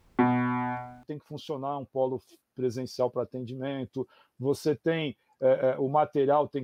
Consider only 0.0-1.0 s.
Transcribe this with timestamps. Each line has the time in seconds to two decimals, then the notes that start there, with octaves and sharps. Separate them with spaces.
0.19 B2